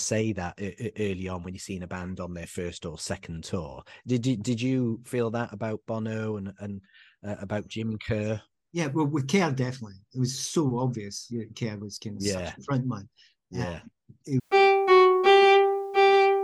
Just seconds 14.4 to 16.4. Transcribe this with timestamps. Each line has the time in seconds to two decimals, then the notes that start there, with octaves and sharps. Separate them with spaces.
14.52 G4
14.88 F#4
15.25 G4
15.95 G4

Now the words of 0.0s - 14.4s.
say that early on when you're seeing a band on their first or second tour. Did you did you feel that about bono and and uh, about jim kerr? Yeah well with kerr definitely. It was so obvious kerr was kind of yeah. such a front man yeah. uh, it